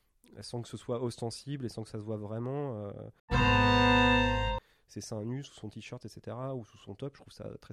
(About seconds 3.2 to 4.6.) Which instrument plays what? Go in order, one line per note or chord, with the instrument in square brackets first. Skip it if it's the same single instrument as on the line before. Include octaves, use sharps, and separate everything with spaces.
[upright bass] G#1 B2 [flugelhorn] B3 [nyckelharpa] C5 A#5 [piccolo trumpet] A5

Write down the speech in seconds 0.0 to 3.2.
sans que ce soit ostensible et sans que ça se voit vraiment